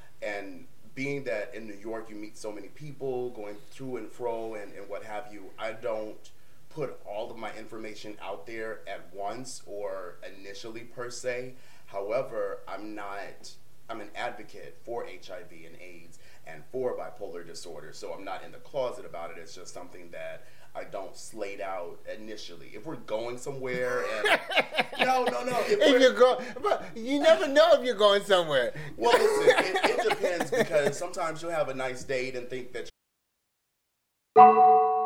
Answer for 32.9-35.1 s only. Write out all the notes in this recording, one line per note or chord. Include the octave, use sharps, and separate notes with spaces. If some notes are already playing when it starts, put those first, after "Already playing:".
A4 F#5 B5 C#6